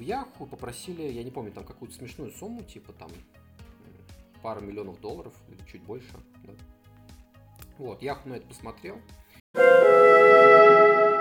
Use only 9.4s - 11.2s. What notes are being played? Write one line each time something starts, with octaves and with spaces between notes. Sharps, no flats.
B4 C5 F5
G#4 E5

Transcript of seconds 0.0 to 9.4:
в Yahoo, попросили, я не помню, там какую-то смешную сумму, типа там пару миллионов долларов или чуть больше. Да? Вот, Yahoo на это посмотрел,